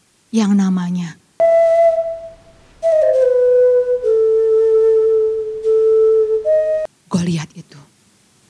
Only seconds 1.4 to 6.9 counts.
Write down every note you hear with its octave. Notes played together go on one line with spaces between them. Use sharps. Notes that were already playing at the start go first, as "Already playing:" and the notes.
Already playing: E5
E5
D#5
C5
C5
B4
A4
A4
D#5